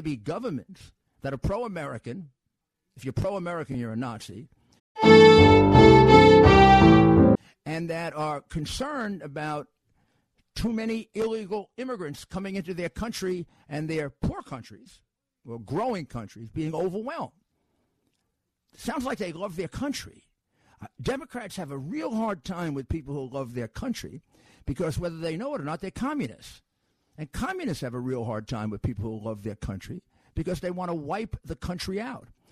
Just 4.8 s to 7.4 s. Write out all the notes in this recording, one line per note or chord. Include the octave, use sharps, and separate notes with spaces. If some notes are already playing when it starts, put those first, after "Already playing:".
G2 E3 A3 E4 A4
G1 G2 G3
C2 C3 A3 E4 G4 A4
G2 E3 C4 A4
C2 C3 G3 G4
A2 E3 A3 E4
A2 G3 C4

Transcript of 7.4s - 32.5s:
and that are concerned about too many illegal immigrants coming into their country and their poor countries, or growing countries, being overwhelmed. Sounds like they love their country. Uh, Democrats have a real hard time with people who love their country because whether they know it or not, they're communists. And communists have a real hard time with people who love their country because they want to wipe the country out.